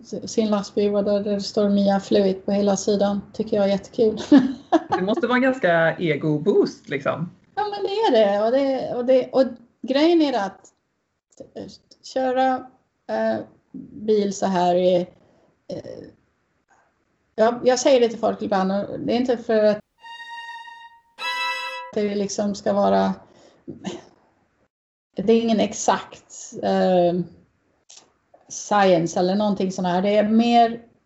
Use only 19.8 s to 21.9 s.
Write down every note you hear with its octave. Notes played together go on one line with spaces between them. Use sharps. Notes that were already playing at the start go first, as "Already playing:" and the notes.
A#5
C5 B5 E6 G#6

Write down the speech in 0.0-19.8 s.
sin lastbil där det står Mia Fluid på hela sidan. Tycker jag är jättekul. det måste vara en ganska ego-boost liksom. Ja men det är det. Och, det, och, det, och grejen är att köra äh, bil så här är äh, jag, jag säger det till folk ibland och det är inte för att